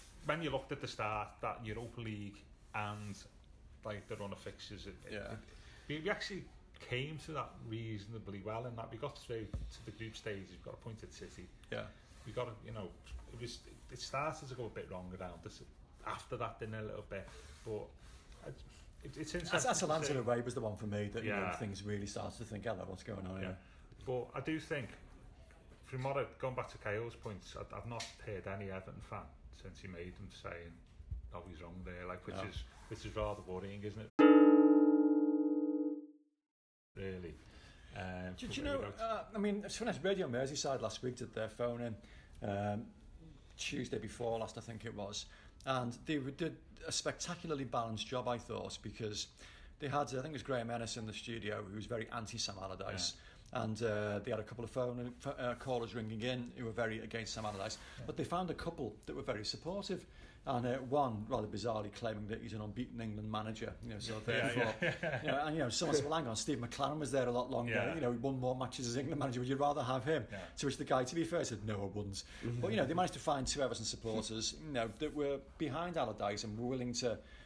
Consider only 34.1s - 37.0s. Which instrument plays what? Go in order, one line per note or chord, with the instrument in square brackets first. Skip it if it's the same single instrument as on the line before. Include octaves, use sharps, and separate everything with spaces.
[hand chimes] D4 D#4 A4 B4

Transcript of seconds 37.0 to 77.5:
Really. Um, Did from you know, uh, I mean, it's funny, Radio Merseyside last week did their phone in, um, Tuesday before last, I think it was, and they did a spectacularly balanced job, I thought, because they had, I think it was Graham Ennis in the studio, who was very anti-Sam Allardyce, and uh, they had a couple of phone uh, callers ringing in who were very against Sam Allardyce, but they found a couple that were very supportive, and uh, one rather bizarrely claiming that he's an unbeaten England manager, you know, so therefore, you know, and you know, someone said, well, hang on, Steve McClaren was there a lot longer, Yeah. you know, he won more matches as England manager, would you rather have him? Yeah. To which the guy, to be fair, said, no, I wouldn't. But, you know, they managed to find two Everton supporters, you know, that were behind Allardyce and were willing to